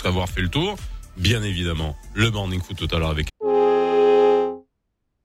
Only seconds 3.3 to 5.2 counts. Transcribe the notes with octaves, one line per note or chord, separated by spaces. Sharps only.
F2 C4 G#4